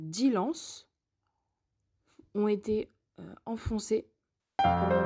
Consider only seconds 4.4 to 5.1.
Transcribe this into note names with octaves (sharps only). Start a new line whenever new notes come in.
G5
F2 F5
G3
C5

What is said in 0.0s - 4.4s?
dix lances ont été euh, enfoncées